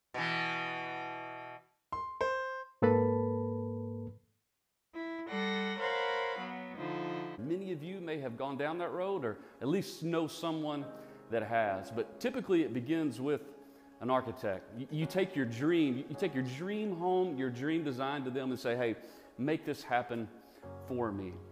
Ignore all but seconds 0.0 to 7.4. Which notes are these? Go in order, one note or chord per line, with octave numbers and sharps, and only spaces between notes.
B2 E3
C6
C5
G#2 A#3 A4 B4 A5 B5
E4
G3 A4 D5 F#5 C6 A#6
A#4 C5 C#5 F5 F#5 B5
F#3 B3
D3 F3 D#4 E4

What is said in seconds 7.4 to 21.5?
Many of you may have gone down that road or at least know someone that has. But typically it begins with an architect. You, take your dream, you take your dream home, your dream design to them and say, hey, make this happen for me.